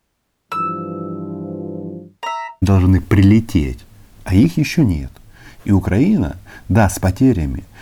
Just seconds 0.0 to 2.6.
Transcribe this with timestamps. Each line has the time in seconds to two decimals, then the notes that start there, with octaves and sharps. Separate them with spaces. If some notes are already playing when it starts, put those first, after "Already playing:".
0.52 G2 E3 F3 E6
2.23 E5 A#5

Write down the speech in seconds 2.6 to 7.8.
должны прилететь, а их еще нет. И Украина, да, с потерями,